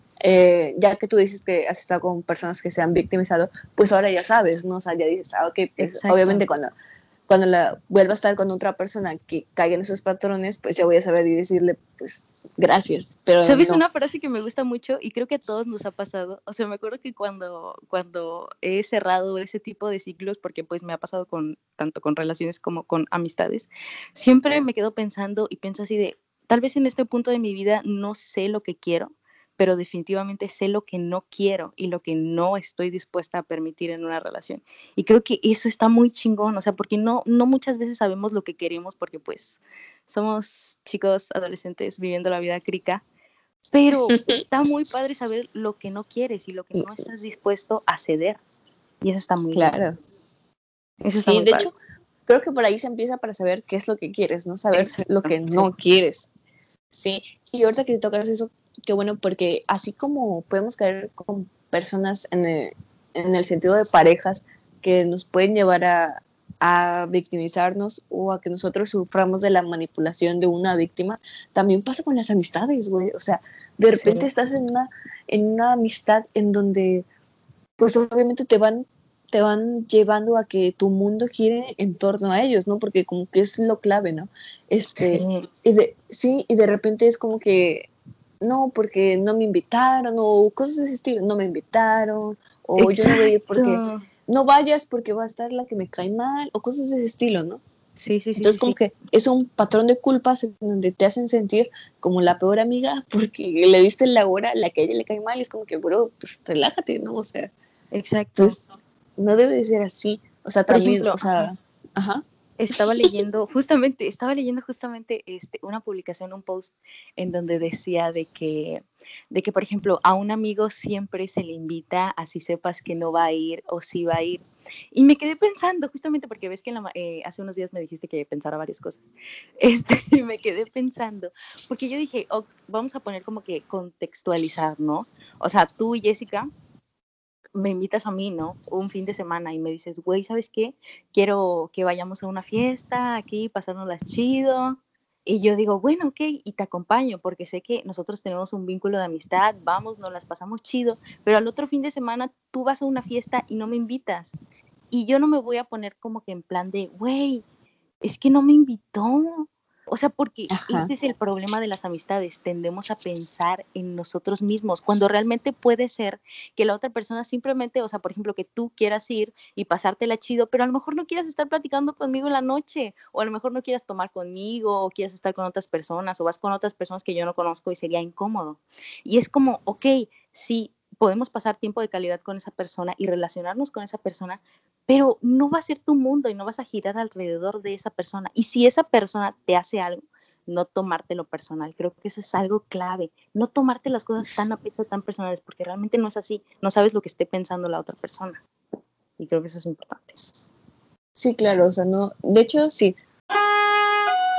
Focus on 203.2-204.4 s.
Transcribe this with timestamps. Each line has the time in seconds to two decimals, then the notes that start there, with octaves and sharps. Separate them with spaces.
203.31 G#4
204.07 F#5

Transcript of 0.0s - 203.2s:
eh, ya que tú dices que has estado con personas que se han victimizado, pues ahora ya sabes, ¿no? O sea, ya dices, ah, ok, pues, obviamente cuando cuando la vuelva a estar con otra persona que caiga en esos patrones, pues ya voy a saber y decirle, pues, gracias. Pero ¿Sabes una frase que me gusta mucho y creo que a todos nos ha pasado? O sea, me acuerdo que cuando, cuando he cerrado ese tipo de ciclos, porque pues me ha pasado con tanto con relaciones como con amistades, siempre me quedo pensando y pienso así de, tal vez en este punto de mi vida no sé lo que quiero, pero definitivamente sé lo que no quiero y lo que no estoy dispuesta a permitir en una relación. Y creo que eso está muy chingón, o sea, porque no, no muchas veces sabemos lo que queremos porque pues somos chicos adolescentes viviendo la vida crica, pero está muy padre saber lo que no quieres y lo que no estás dispuesto a ceder. Y eso está muy claro. Eso está sí, de hecho, creo que por ahí se empieza para saber qué es lo que quieres, ¿no? Saber lo que no quieres. Sí, y ahorita que tocas eso, qué bueno, porque así como podemos caer con personas en el, en el sentido de parejas que nos pueden llevar a, a victimizarnos o a que nosotros suframos de la manipulación de una víctima, también pasa con las amistades, güey. O sea, de repente estás en una, en una amistad en donde, pues obviamente te van, te van llevando a que tu mundo gire en torno a ellos, ¿no? Porque como que es lo clave, ¿no? Este, sí. Y de, sí, y de repente es como que no, porque no me invitaron, o cosas de ese estilo, no me invitaron, o yo no voy a ir porque no vayas porque va a estar la que me cae mal, o cosas de ese estilo, ¿no? Sí, sí, sí. Entonces, como que es un patrón de culpas en donde te hacen sentir como la peor amiga porque le diste la hora a la que a ella le cae mal y es como que, bro, pues relájate, ¿no? O sea, exacto. Pues, no debe de ser así. O sea, también, o sea, ajá estaba leyendo justamente, estaba leyendo justamente este, una publicación, un post en donde decía de que, de que, por ejemplo, a un amigo siempre se le invita así sepas que no va a ir o sí va a ir. Y me quedé pensando, justamente porque ves que eh, hace unos días me dijiste que pensara varias cosas. Este, y me quedé pensando, porque yo dije, vamos a poner como que contextualizar, ¿no? O sea, tú y Jessica me invitas a mí, ¿no? Un fin de semana y me dices, güey, ¿sabes qué? Quiero que vayamos a una fiesta aquí, pasárnoslas chido. Y yo digo, bueno, ok, y te acompaño porque sé que nosotros tenemos un vínculo de amistad, vamos, nos las pasamos chido, pero al otro fin de semana tú vas a una fiesta y no me invitas. Y yo no me voy a poner como que en plan de, güey, es que no me invitó, o sea, porque ese es el problema de las amistades, tendemos a pensar en nosotros mismos, cuando realmente puede ser que la otra persona simplemente, o sea, por ejemplo, que tú quieras ir y pasártela chido, pero a lo mejor no quieras estar platicando conmigo en la noche, o a lo mejor no quieras tomar conmigo, o quieras estar con otras personas, o vas con otras personas que yo no conozco y sería incómodo. Y es como, ok, sí, podemos pasar tiempo de calidad con esa persona y relacionarnos con esa persona, pero no va a ser tu mundo y no vas a girar alrededor de esa persona. Y si esa persona te hace algo, no tomártelo personal. Creo que eso es algo clave. No tomarte las cosas tan a pecho, tan personales, porque realmente no es así. No sabes lo que esté pensando la otra persona. Y creo que eso es importante. Sí, claro. O sea, no. De hecho, sí.